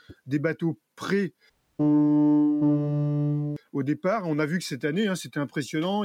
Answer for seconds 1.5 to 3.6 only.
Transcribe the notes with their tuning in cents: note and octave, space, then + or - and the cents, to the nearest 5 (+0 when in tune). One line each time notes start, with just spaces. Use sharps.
D3 +25
D3 +0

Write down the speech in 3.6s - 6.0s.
au départ. On a vu que cette année, hein, c'était impressionnant.